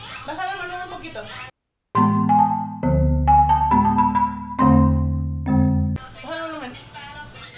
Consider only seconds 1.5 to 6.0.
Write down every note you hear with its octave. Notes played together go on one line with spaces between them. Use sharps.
A2 E3 G#3 B3 C6
G#5
A5
D2 D3 F3 B3
G#5
A5
A2 G#3 B3 B5
A5
B5
B5
E2 D3 A3 C4 C6
F2 D3 G#3 C4